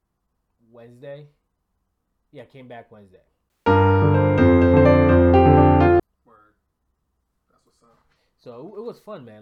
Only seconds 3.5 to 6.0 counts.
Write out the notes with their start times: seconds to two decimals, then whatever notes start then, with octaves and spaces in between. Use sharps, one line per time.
3.66 G2 A#4
4.02 D3
4.14 C5
4.38 F2 C5
4.62 C5
4.73 D3 C5
4.85 D5
5.09 F2 C5
5.34 G4
5.46 D3
5.57 D4
5.80 F4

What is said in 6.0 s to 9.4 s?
Word. That's what's up. So it, it was fun, man.